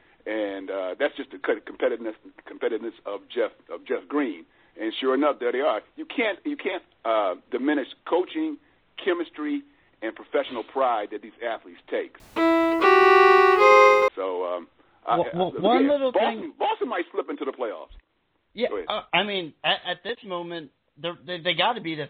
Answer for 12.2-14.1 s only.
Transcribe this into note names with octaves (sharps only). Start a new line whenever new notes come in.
E4
F#4 G4
G#4 C5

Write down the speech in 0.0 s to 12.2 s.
And uh, that's just the competitiveness competitiveness of Jeff of Jeff Green. And sure enough, there they are. You can't you can't uh, diminish coaching, chemistry, and professional pride that these athletes take.